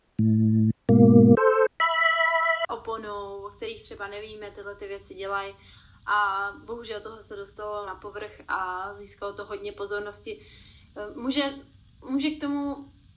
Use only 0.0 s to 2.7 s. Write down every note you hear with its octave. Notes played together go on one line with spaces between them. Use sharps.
A2
G#2 B2 A#3
A4 C5
E5 B5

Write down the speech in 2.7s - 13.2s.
oponou, o kterých třeba nevíme, tyhle ty věci dělají a bohužel toho se dostalo na povrch a získalo to hodně pozornosti. Může, může k tomu